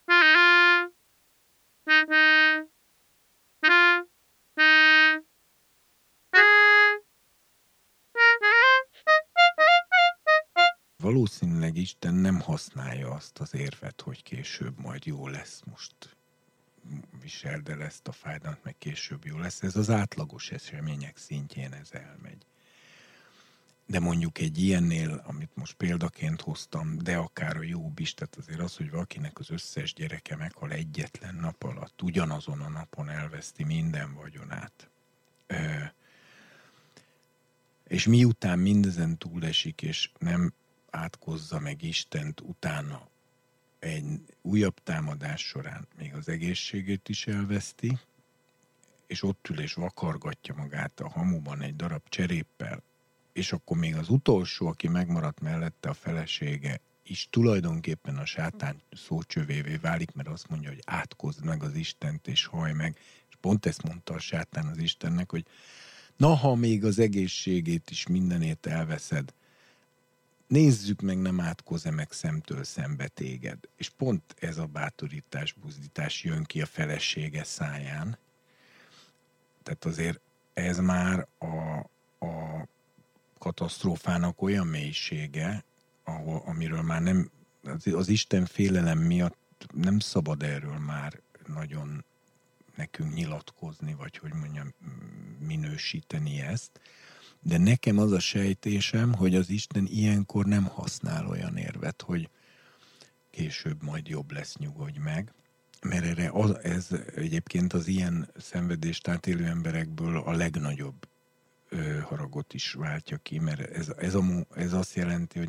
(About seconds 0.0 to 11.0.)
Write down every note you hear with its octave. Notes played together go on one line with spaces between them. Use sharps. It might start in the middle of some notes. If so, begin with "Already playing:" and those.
F4
D#4
F4
D#4
D#4
D#4
F4
D#4
F#4
G#4
A#4
G#4
A#4
C5
D#5
F5
D#5
F5
F#5
F5
D#5
F5